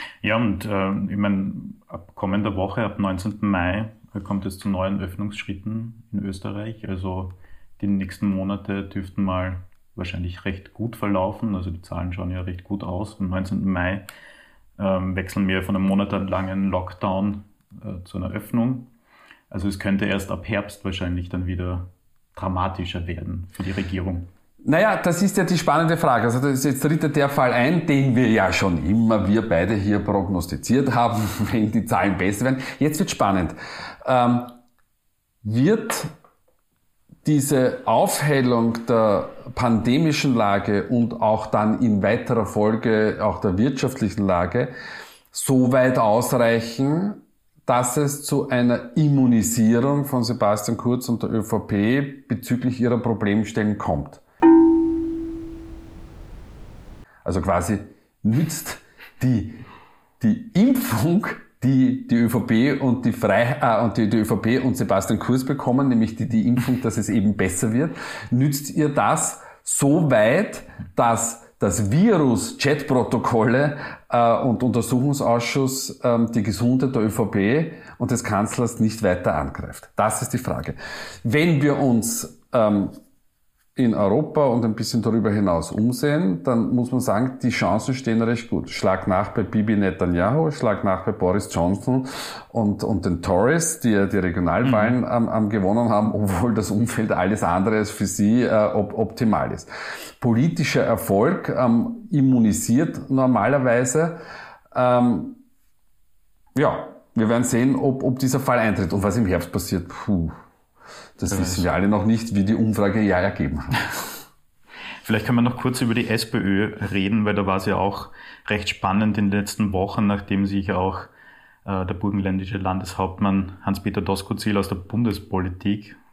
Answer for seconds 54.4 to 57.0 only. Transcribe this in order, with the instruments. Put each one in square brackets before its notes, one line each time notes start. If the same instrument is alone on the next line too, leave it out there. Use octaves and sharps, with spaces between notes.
[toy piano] C#4 E4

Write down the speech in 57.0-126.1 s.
Also quasi nützt die, die Impfung, die die ÖVP und die, Frei, äh, und die, die ÖVP und Sebastian Kurz bekommen, nämlich die, die Impfung, dass es eben besser wird, nützt ihr das, so weit, dass das Virus Chatprotokolle äh, und Untersuchungsausschuss ähm, die Gesundheit der ÖVP und des Kanzlers nicht weiter angreift. Das ist die Frage. Wenn wir uns ähm, in Europa und ein bisschen darüber hinaus umsehen, dann muss man sagen, die Chancen stehen recht gut. Schlag nach bei Bibi Netanyahu, schlag nach bei Boris Johnson und, und den Tories, die ja die Regionalwahlen mhm. am, am gewonnen haben, obwohl das Umfeld alles andere als für sie äh, op optimal ist. Politischer Erfolg ähm, immunisiert normalerweise. Ähm, ja, wir werden sehen, ob, ob dieser Fall eintritt und was im Herbst passiert. Puh. Das ja, wissen wir alle noch nicht, wie die Umfrage ja ergeben hat. Vielleicht kann man noch kurz über die SPÖ reden, weil da war es ja auch recht spannend in den letzten Wochen, nachdem sich auch äh, der burgenländische Landeshauptmann Hans-Peter Doskozil aus der Bundespolitik